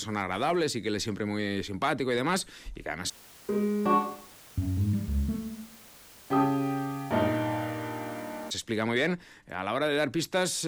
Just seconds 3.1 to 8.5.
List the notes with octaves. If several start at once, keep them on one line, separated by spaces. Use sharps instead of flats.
G#3
D4 F#4
F#2
G#2
G3
C#2
A3
C#3 G4 A5 D#6
G2 A#2 D#4